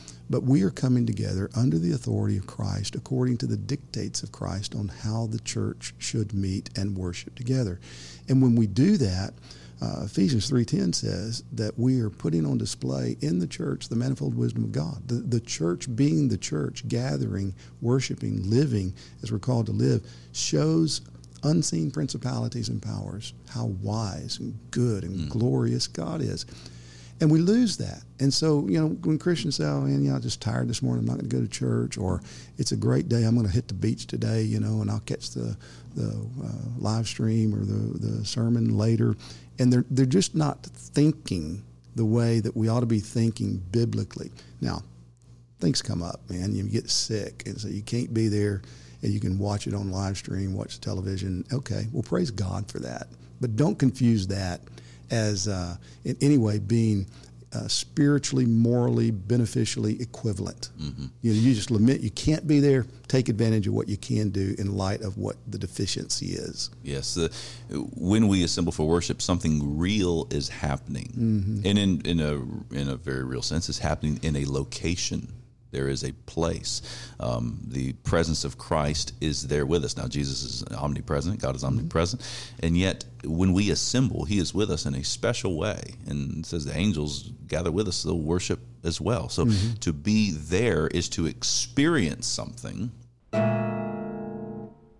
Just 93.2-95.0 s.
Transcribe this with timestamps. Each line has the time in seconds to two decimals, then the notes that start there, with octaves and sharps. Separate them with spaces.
93.33 D2 A#2 E3 F#3 G#3 E5